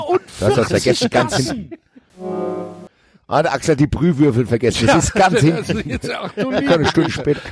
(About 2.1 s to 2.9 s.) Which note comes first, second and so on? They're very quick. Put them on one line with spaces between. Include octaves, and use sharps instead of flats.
F#3 G#3 G#2 F3